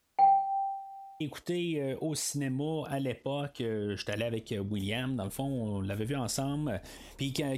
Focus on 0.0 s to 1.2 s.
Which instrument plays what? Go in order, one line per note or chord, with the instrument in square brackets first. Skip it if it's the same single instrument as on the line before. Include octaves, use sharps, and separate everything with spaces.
[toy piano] G5